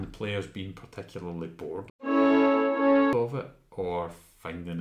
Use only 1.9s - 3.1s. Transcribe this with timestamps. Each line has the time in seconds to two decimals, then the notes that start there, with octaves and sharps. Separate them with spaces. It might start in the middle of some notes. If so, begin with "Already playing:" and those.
2.05 C#4 E4 A4 C#5
2.70 C#4 A4 C#5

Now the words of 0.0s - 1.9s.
the players being particularly bored